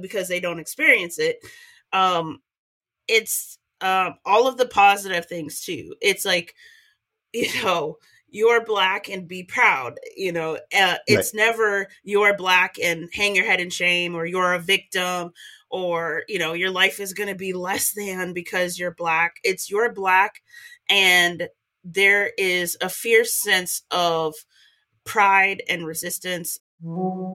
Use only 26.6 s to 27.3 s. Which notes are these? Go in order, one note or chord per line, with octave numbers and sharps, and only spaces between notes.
E3
F#3
F#3